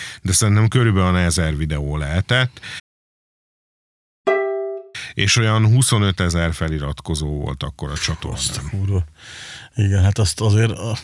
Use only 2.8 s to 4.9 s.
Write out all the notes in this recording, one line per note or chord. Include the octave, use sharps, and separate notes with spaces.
G4 E5